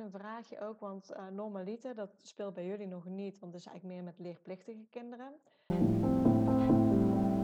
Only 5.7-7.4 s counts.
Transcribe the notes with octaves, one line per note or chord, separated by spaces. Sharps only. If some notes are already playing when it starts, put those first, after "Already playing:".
Already playing: F3 G3
A2
C4
A2
C4
A2
G3
G3